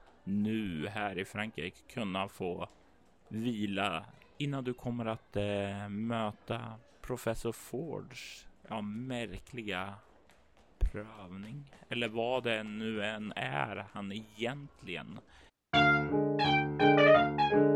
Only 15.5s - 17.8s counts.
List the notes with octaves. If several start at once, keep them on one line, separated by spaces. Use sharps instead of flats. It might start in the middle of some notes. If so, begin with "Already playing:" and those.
D2 F5
D3 G#3
G#5
D2 G5
D3 G#3 G5
D5
D#5
D2 F5
G#5
D3 G#3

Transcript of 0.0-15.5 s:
nu här i Frankrike kunna få vila innan du kommer att eh, möta professor Fords ja, märkliga prövning eller vad det nu än är han egentligen